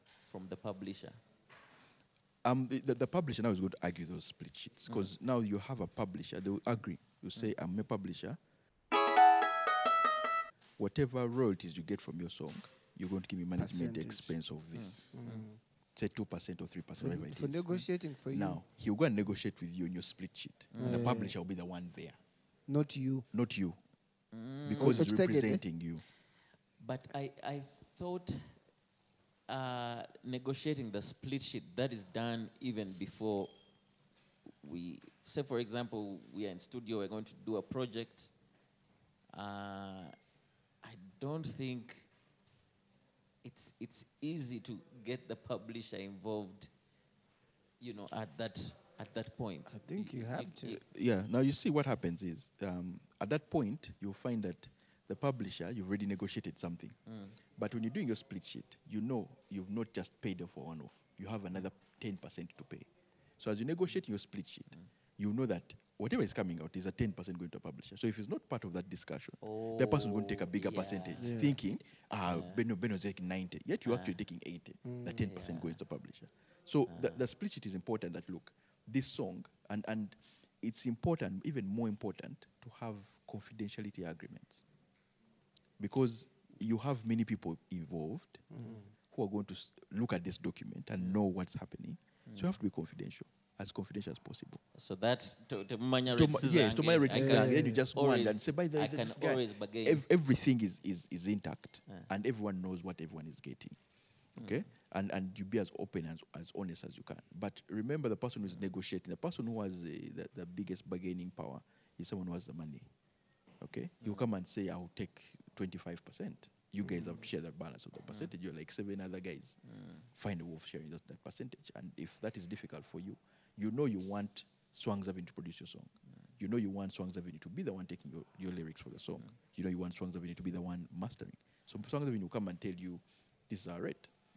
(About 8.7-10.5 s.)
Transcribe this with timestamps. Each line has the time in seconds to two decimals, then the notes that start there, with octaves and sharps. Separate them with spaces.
8.92 E4 G#4 C#5
9.07 B5
9.16 F#5 A5
9.42 E5 G#5
9.67 D#5 F#5
9.85 E5
10.05 D#5
10.24 E5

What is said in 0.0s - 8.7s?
from the publisher? Um, the, the, the publisher now is going to argue those split sheets because now you have a publisher. They will agree. You say, I'm a publisher.